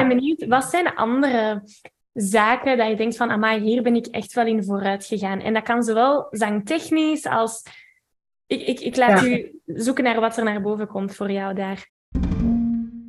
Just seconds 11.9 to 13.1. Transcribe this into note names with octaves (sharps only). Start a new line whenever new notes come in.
C4
D#4
D3
A#3